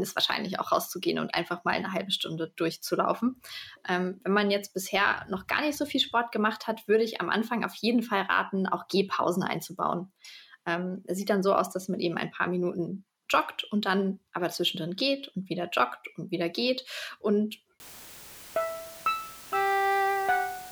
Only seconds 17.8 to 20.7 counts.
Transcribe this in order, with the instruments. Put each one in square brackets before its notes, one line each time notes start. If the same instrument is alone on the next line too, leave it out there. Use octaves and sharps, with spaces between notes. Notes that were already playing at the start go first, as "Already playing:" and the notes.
[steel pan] E5
E6
[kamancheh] G4 [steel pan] E6
[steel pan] F#5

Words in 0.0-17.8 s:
es wahrscheinlich auch rauszugehen und einfach mal eine halbe Stunde durchzulaufen. Ähm, wenn man jetzt bisher noch gar nicht so viel Sport gemacht hat, würde ich am Anfang auf jeden Fall raten, auch Gehpausen einzubauen. Ähm, sieht dann so aus, dass man eben ein paar Minuten joggt und dann aber zwischendrin geht und wieder joggt und wieder geht. Und